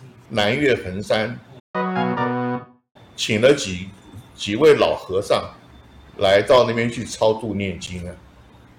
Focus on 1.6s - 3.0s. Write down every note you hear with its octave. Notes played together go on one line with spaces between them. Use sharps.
F#3 B4 D#5
B2 F5 G#5
B2 A#4 D5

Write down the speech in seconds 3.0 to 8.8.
请了几几位老和尚。来到那边去超度念经啊！